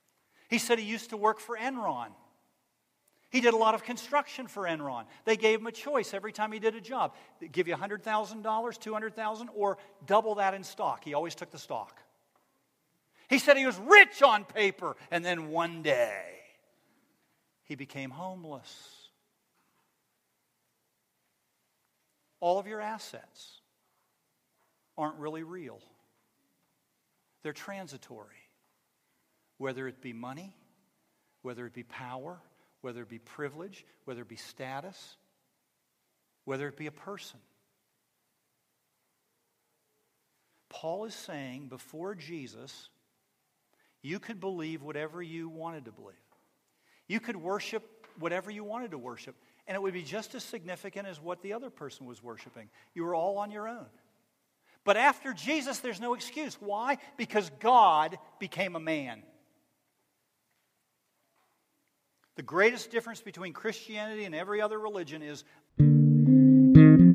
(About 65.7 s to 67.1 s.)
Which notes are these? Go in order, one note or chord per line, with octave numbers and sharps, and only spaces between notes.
D3 A#3
C4
D#3
F3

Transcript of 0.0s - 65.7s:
He said he used to work for Enron. He did a lot of construction for Enron. They gave him a choice every time he did a job. They'd give you $100,000, 200,000, or double that in stock. He always took the stock. He said he was rich on paper, and then one day he became homeless. All of your assets aren't really real, they're transitory. Whether it be money, whether it be power, whether it be privilege, whether it be status, whether it be a person. Paul is saying before Jesus, you could believe whatever you wanted to believe. You could worship whatever you wanted to worship, and it would be just as significant as what the other person was worshiping. You were all on your own. But after Jesus, there's no excuse. Why? Because God became a man. The greatest difference between Christianity and every other religion is